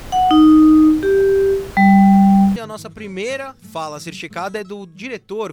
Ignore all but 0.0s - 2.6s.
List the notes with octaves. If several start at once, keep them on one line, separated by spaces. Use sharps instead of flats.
F#5
D#4
G4
G3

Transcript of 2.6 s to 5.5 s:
e a nossa primeira fala a ser checada é do diretor,